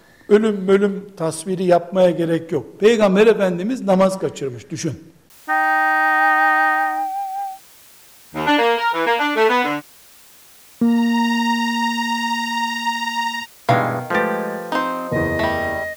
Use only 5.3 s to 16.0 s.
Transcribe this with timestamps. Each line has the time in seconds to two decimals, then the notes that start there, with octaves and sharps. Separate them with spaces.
5.49 D#4 G5
8.35 D#2
8.47 D4
8.59 A#3
8.78 A#4
8.93 E3
9.07 A#3
9.19 D4
9.36 A3
9.49 B3
9.64 D3
10.81 A#3 A#5
13.69 G2 B2 D#3 E3 G#3 F5
14.10 F3 G#3 A3 G4 B4 A6
14.72 C4 D#4 C5
15.12 F#1 E2 D#5
15.39 G3 A3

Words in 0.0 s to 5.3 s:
ölüm ölüm tasviri yapmaya gerek yok. Peygamber Efendimiz namaz kaçırmış düşün.